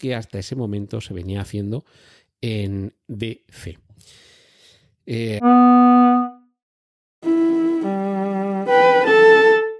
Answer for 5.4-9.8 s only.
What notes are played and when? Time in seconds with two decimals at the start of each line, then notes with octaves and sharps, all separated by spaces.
5.42 B3
7.24 E4
7.86 G3
8.69 B4 G5
9.07 A4 A5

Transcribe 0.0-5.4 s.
que hasta ese momento se venía haciendo en DC. Eh,